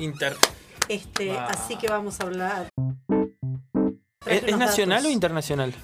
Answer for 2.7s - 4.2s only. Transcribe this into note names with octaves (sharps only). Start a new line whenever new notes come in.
C3
G3 C4 D#4 A4
C3
G3 C4 D#4 A4